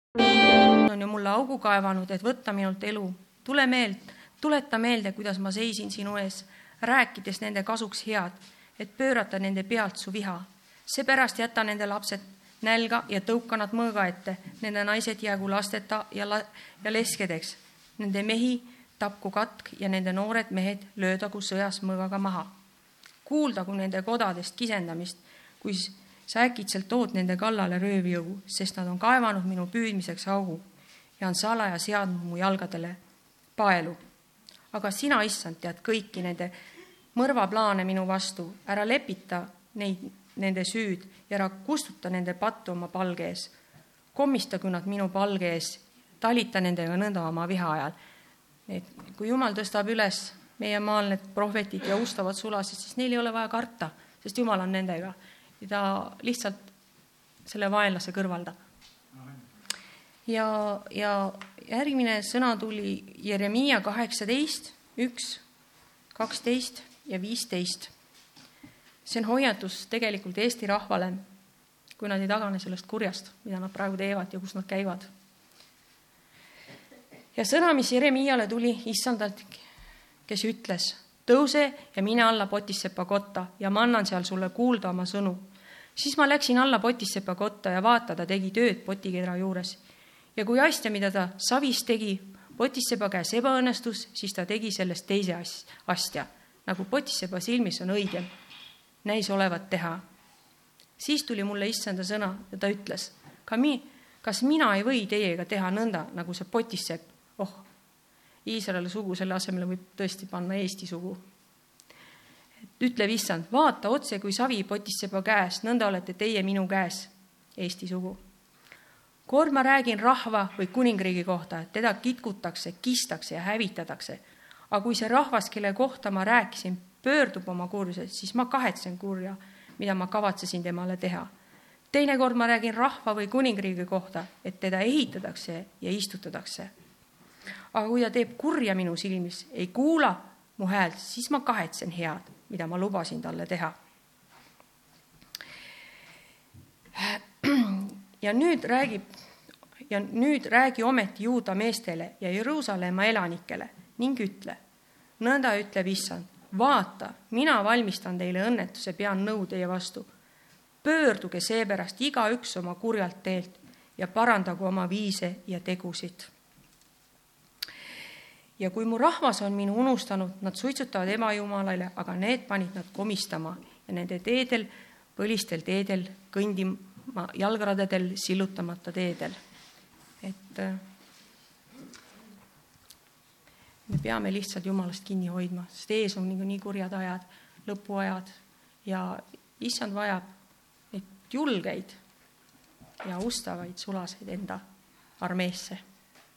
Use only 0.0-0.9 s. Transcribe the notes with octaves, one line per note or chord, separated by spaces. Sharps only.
A#3
A3 C4 G4
D4
A3 C4